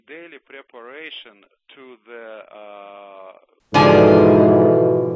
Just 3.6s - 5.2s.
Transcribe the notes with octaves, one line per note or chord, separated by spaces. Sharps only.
G#2 B2 D3 E3 F3 A4 G#5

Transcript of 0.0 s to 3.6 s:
daily preparation to the uh,